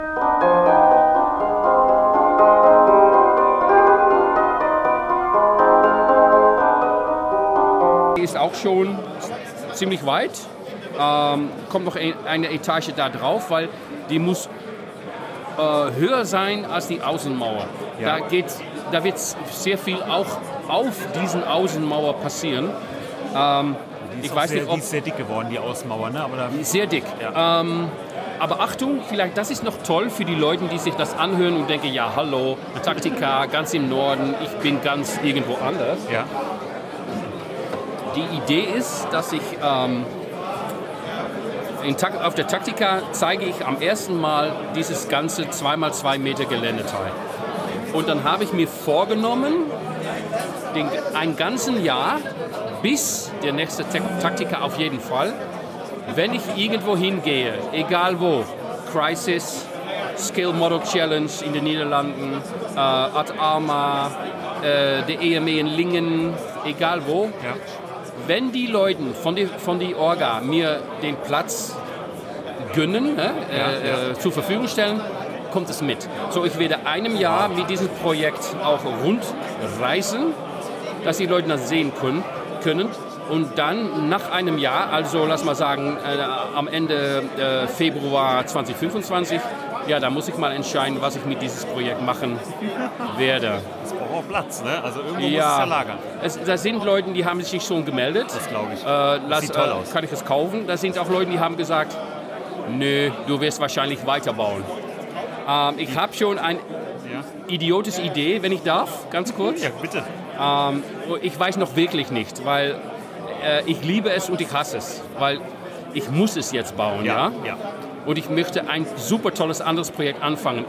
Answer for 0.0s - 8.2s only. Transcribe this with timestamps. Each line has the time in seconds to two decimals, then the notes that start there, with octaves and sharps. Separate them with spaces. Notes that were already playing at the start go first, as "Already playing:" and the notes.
Already playing: D#4 D#5
0.16 B3
0.21 D4
0.41 F3 G#5
0.66 B3 D#4 G5
0.91 B3
1.14 D4 F4
1.40 G#3 F5
1.64 C4 F4
1.89 G#3
2.13 D4 F4
2.38 G#3 D#5
2.63 C4 D#4
2.87 G3
3.12 B3 F4
3.37 B3 D5
3.61 D#4 F4
3.69 G4
3.78 G#4
3.86 G3 B4
4.10 D4 F4 F5
4.35 B3 D#5
4.60 D#4 D5
4.84 B3 D5
5.09 F4
5.34 G#3
5.59 C4 D#4
5.83 G#3 F5
6.08 C4 D#4
6.32 G#3
6.58 B3 D4
6.81 B3 D#5
7.07 D#4
7.31 G3
7.55 D4 F4
7.80 F3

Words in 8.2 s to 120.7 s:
ist auch schon ziemlich weit. Ähm, kommt noch ein- eine Etage da drauf, weil die muss äh, höher sein als die Außenmauer. Ja. Da, geht, da wird sehr viel auch auf diesen Außenmauer passieren. Ähm, Die ist ich weiß sehr, nicht, die ob ist sehr dick geworden, die Außenmauer. Ne? Aber da, sehr dick. Ja. Ähm, aber Achtung, vielleicht das ist noch toll für die Leute, die sich das anhören und denken, ja hallo, Taktika, ganz im Norden, ich bin ganz irgendwo anders. ja. Die Idee ist, dass ich ähm, auf der Taktika zeige ich am ersten Mal dieses ganze 2x2 Meter Geländeteil. Und dann habe ich mir vorgenommen, den, ein ganzen Jahr bis der nächste Tak- Taktika auf jeden Fall, wenn ich irgendwo hingehe, egal wo, Crisis, Skill Model Challenge in den Niederlanden, äh, Ad Arma, äh, der EME in Lingen, egal wo, Ja. wenn die Leute von die, von die Orga mir den Platz gönnen, ne, äh, Äh, zur Verfügung stellen, kommt es mit. So, ich werde einem Jahr mit diesem Projekt auch rund reisen, dass die Leute das sehen können. können. Und dann nach einem Jahr, also lass mal sagen äh, am Ende äh, Februar 2025, ja, da muss ich mal entscheiden, was ich mit dieses Projekt machen werde. Das braucht auch Platz, ne? Also irgendwo muss es ja Ja, lagern. es, da sind Leute, die haben sich schon gemeldet. Das glaube ich. Äh, lass, sieht toll äh, aus. Kann ich es kaufen? Da sind auch Leute, die haben gesagt, nö, du wirst wahrscheinlich weiterbauen. Ähm, ich habe schon eine Ja. idiotische Idee, wenn ich darf, ganz kurz. ja, bitte. Ähm, ich weiß noch wirklich nicht, weil äh, ich liebe es und ich hasse es, weil ich muss es jetzt bauen, ja. Ja. ja. Und ich möchte ein super tolles anderes Projekt anfangen.